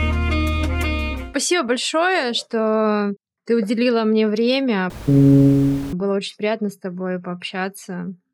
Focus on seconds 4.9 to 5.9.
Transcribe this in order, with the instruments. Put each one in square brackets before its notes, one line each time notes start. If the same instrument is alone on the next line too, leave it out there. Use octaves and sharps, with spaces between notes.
[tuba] C#3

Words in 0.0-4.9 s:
Спасибо большое, что ты уделила мне время.